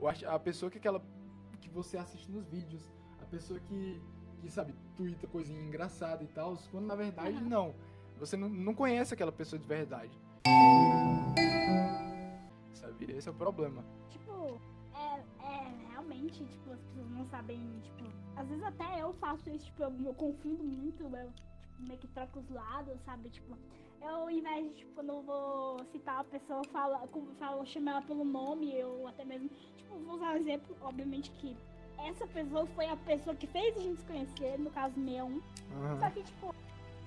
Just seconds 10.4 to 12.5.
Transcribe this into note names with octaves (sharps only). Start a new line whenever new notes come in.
C3 F#5 A5
B3
E3
E3
C2
C2
E4 E5 G5
E4
F#3